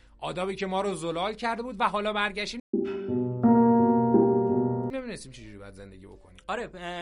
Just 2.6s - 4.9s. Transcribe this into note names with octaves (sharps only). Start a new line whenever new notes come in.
G3
B2
A#3
B2
G3
B2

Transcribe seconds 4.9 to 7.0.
نمی‌دونستیم چجوری باید زندگی بکنیم. آره